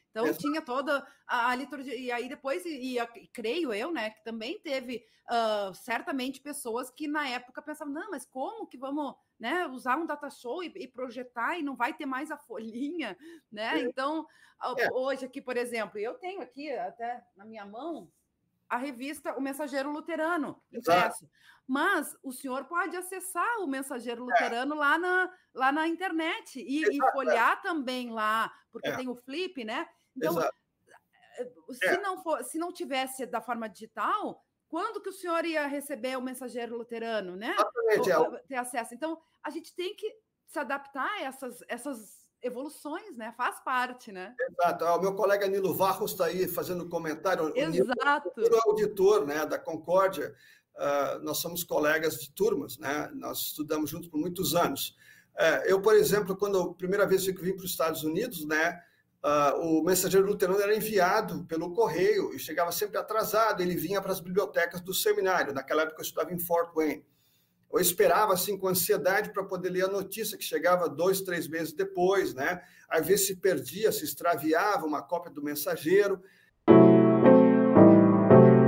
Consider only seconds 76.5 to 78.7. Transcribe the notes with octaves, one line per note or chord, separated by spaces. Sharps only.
C3 F#3 A3 E4
F#3 A3 C4
A2 E3 G3 D#4
C3 F#3 A3 C4